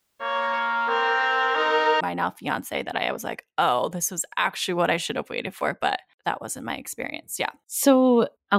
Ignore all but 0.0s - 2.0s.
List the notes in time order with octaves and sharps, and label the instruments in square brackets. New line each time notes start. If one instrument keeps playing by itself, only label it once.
[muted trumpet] A#3 [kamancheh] C#5
[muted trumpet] C4 [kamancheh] A#4
[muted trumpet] D#4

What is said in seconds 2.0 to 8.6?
my now fiance that I was like, oh, this was actually what I should have waited for. But that wasn't my experience. Yeah. So a